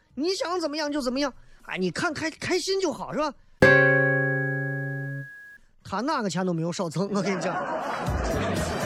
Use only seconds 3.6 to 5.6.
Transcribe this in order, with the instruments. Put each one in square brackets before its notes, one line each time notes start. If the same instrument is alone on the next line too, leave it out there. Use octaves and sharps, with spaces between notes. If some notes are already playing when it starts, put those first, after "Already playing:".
[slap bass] C#3 [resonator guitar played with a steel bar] G4 C#5 [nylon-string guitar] C5 [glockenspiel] G#6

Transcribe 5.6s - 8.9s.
他哪个钱都没有少挣，我跟你讲，